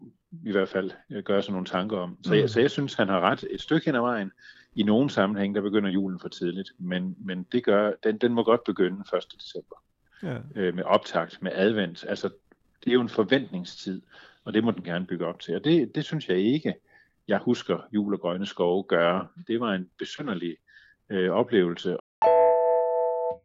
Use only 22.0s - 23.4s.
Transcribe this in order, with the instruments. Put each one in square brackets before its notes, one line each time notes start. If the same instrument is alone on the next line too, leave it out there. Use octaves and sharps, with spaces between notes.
[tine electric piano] B4 E5 A5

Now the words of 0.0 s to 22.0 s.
i hvert fald øh, gøre sig nogle tanker om. Så jeg, mm. så jeg synes, han har ret et stykke hen ad vejen. I nogle sammenhæng, der begynder julen for tidligt, men, men det gør, den, den må godt begynde 1. december. Ja. Øh, med optakt, med advent. Altså, det er jo en forventningstid, og det må den gerne bygge op til. Og det, det synes jeg ikke, jeg husker jul og grønne skove gøre. Det var en besynderlig øh, oplevelse